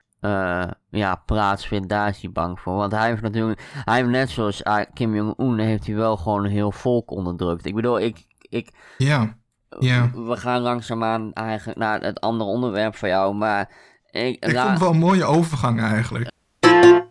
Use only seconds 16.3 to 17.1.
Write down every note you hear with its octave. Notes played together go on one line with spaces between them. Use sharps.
F3 A3 E4
F4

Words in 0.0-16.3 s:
eh, ja, plaatsvindt, daar is hij bang voor. Want hij heeft natuurlijk, hij heeft net zoals ah, Kim Jong-un, heeft hij wel gewoon een heel volk onderdrukt. Ik bedoel, ik, ik, Ja, Ja. we gaan langzaamaan eigenlijk naar het andere onderwerp van jou, maar ik, ik vond het wel een mooie overgang eigenlijk.